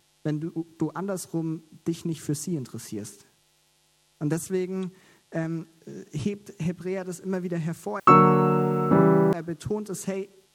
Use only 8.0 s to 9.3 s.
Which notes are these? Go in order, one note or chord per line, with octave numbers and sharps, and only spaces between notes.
D3 F#3 A#3 C#6 E6
C#3 E3 G3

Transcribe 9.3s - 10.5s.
Er betont es, hey,